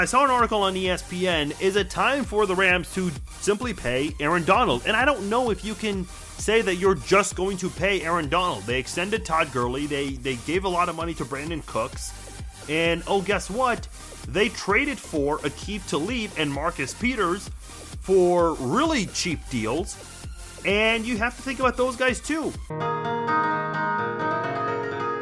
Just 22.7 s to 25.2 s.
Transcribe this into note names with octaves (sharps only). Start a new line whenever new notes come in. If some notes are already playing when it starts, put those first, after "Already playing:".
Already playing: A#2 D#3
A#3 G#4
A#3
G#3 D#4
D#4
D#3
G#3 D#4
A#2
F#3 D#4
E4
C#3 F#4
G#4
F#3 A#4
A#4
A#2
G#4